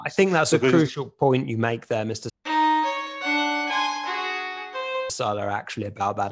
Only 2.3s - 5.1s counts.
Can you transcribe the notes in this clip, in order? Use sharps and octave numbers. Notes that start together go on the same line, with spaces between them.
D#4
C#5
D4 F#5
G#5 C6
F#4 G#4
C5